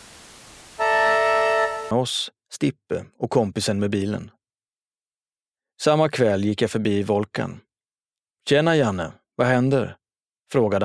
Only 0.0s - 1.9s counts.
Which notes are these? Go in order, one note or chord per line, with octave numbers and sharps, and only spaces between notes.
A4 D5 E5 A5 A#5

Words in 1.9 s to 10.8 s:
oss, Stippe och kompisen med bilen. Samma kväll gick jag förbi Volkan. Tjena Janne, vad händer? frågade